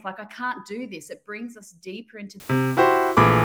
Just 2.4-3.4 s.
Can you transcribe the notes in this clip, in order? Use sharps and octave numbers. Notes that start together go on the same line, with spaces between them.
C3
E4 F#4 G4 C5
A#1 E3 A3 G#4 B5 D6